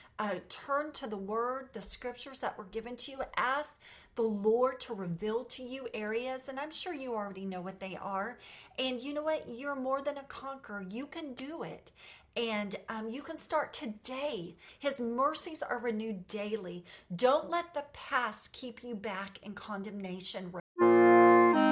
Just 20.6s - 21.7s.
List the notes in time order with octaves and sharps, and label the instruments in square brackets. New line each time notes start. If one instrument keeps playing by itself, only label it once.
[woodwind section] A#2 F3 A#3 F4
G#3 C4 D#4